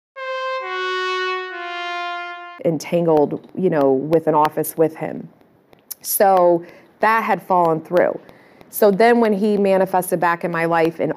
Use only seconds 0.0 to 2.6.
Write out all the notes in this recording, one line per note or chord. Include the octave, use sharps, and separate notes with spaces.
C5
F#4
F4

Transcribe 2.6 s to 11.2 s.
entangled, you know, with an office with him. So that had fallen through. So then when he manifested back in my life in